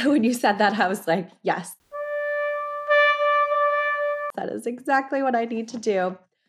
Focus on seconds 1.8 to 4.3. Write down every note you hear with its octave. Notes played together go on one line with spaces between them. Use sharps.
D5
D5
D5
D5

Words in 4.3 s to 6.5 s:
that is exactly what I need to do.